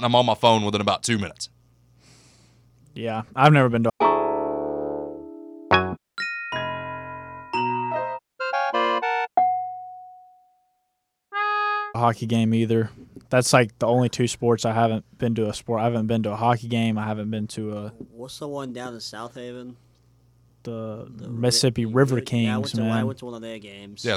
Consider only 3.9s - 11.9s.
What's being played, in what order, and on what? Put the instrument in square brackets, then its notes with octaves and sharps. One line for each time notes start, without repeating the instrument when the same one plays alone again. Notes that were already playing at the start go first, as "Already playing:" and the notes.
[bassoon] D2 [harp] D4 E4 G#4 [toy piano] G#5 A#5 C#6
[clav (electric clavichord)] F#2 F#3 G#5
[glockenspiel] F6 A#6 D#7
[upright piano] F1 G#6 [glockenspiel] B5
[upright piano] B2 F#7 [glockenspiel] A#5 E7
[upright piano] C5 D#5 E5
[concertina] C5 F6
C#5 F5 G5 G#5
A#3 F4 C5 D5 B5 C6
A#4 F#5 A5
[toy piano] F#5
[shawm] G#4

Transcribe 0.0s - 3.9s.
I'm on my phone within about two minutes. Yeah, I've never been to